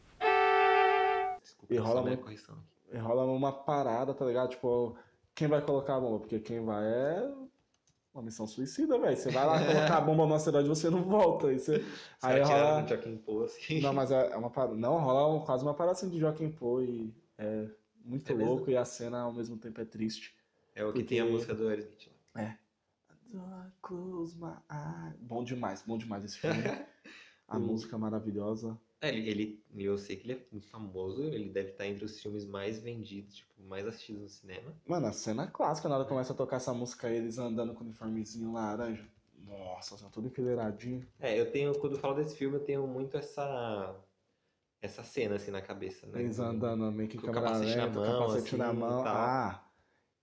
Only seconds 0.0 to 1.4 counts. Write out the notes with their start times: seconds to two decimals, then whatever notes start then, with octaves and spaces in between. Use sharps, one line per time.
0.21 G4 A4 F#5